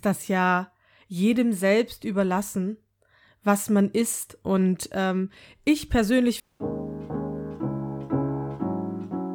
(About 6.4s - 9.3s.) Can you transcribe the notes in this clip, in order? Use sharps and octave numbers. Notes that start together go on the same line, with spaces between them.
D#2 D#3 G#3 C#4
D#2 D#3 G#3 C#4
C#2 C#3 G#3 C#4 E4
C#2 C#3 G#3 C#4 E4
G#2 F#3 C#4 E4
F#3 C#4 E4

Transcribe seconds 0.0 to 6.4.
das ja jedem selbst überlassen, was man isst. Und ähm, ich persönlich